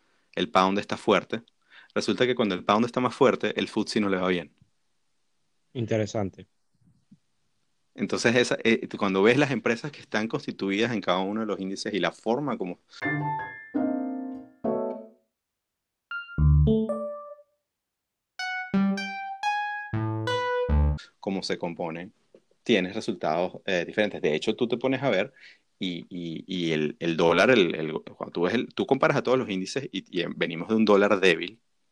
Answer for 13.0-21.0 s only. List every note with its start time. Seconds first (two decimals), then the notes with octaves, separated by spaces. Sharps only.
13.02 D3 D#4 G4 F5 A6 C7
13.21 A5
13.39 G#6
13.74 A#3 C4 D4 D#4 D#5 F5
14.64 A3 B3 F#4 C#5 D#5 E5
16.11 F6
16.38 D2
16.67 A3
16.89 D5
18.39 F#5
18.74 G3
18.97 G5
19.43 G#5
19.93 A2
20.27 B4
20.69 D2